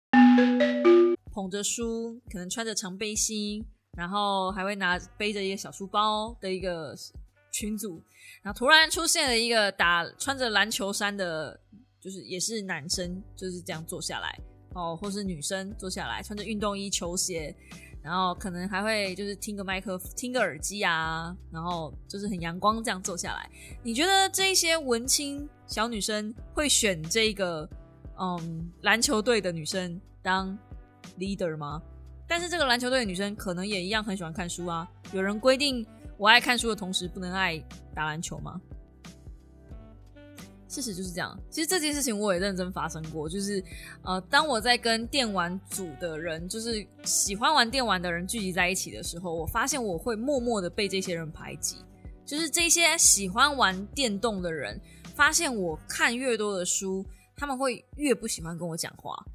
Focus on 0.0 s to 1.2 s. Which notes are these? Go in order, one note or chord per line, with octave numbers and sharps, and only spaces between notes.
B3
B4
D5
F4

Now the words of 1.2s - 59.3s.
捧着书，可能穿着长背心，然后还会拿背着一个小书包的一个群组，然后突然出现了一个打穿着篮球衫的，就是也是男生，就是这样坐下来哦，或是女生坐下来，穿着运动衣、球鞋。然后可能还会就是听个麦克听个耳机啊，然后就是很阳光这样坐下来。你觉得这些文青小女生会选这个嗯篮球队的女生当 leader 吗？但是这个篮球队的女生可能也一样很喜欢看书啊。有人规定我爱看书的同时不能爱打篮球吗？事实就是这样。其实这件事情我也认真发生过，就是呃，当我在跟电玩组的人，就是喜欢玩电玩的人聚集在一起的时候，我发现我会默默的被这些人排挤。就是这些喜欢玩电动的人，发现我看越多的书，他们会越不喜欢跟我讲话，